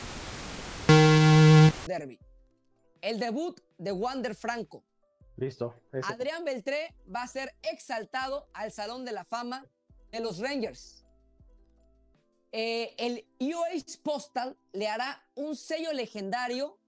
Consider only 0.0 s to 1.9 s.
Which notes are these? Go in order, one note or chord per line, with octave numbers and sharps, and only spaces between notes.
D#3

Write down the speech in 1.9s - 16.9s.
Derby. El debut de Wander Franco. Listo. Adrián Beltré va a ser exaltado al Salón de la Fama de los Rangers. Eh, el US Postal le hará un sello legendario